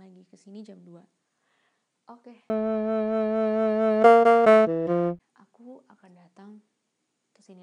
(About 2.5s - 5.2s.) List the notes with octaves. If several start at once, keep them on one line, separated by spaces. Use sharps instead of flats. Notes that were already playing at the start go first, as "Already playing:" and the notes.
Already playing: A3
A#3
A#3
A3
E3
F3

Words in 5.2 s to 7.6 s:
aku akan datang ke sini